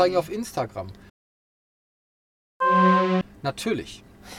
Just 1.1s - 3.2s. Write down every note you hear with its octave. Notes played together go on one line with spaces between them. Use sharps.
F#3 C5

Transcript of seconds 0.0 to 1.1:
zeigen wir auf Instagram.